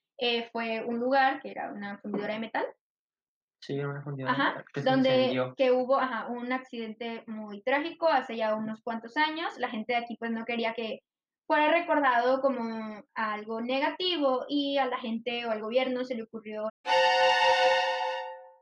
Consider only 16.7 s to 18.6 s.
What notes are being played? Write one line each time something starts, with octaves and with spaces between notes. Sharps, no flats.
C5 F#5 A5 A#5